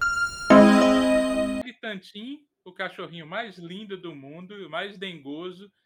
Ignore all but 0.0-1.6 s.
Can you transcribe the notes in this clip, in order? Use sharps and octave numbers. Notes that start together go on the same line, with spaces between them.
F6
G#3 C4 E4 D#5
D#5